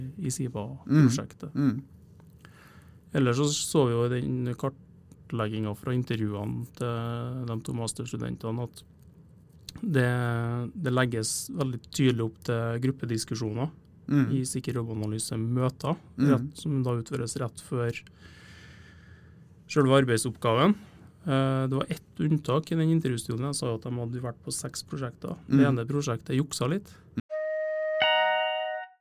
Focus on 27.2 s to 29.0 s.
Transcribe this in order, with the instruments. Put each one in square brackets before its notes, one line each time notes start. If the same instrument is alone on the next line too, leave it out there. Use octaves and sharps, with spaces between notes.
[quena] D#5
[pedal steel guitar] F#5 A#5